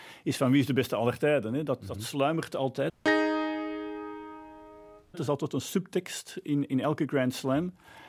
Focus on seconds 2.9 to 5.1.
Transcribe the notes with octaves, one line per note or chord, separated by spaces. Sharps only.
D#4 G#4 A#6